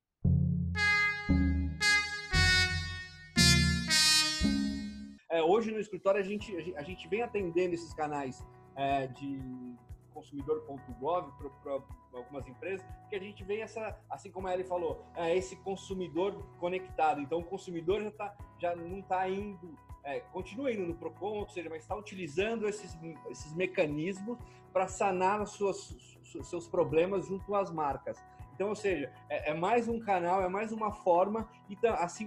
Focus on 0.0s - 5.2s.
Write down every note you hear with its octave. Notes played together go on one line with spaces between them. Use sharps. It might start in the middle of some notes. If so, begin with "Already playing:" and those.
F2 C#3 F3
G#4
D#2 D#3 F#3 C#4
G#4
F#1 F2 D#3 F#4
D#2 C#3 F3 A#3 F4
D#4
C#2 C#3 G#3 C#4